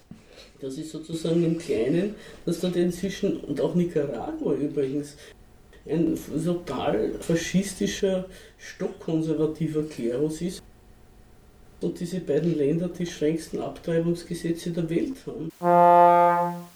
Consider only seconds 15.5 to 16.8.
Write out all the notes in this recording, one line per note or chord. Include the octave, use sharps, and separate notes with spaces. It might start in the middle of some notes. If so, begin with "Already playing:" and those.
F3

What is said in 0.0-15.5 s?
dass es sozusagen im Kleinen, dass dort inzwischen, und auch Nicaragua übrigens, ein total faschistischer, stockkonservativer Klerus ist und diese beiden Länder die strengsten Abtreibungsgesetze der Welt haben.